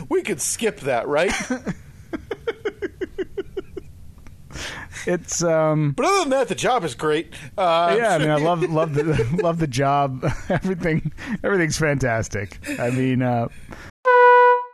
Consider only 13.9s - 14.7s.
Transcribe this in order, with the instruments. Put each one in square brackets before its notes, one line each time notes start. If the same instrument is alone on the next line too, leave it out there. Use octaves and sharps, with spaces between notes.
[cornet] B4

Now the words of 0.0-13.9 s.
We could skip that, right?" it's um But other than that, the job is great. Uh, yeah, I mean I love love the love the job. Everything everything's fantastic. I mean uh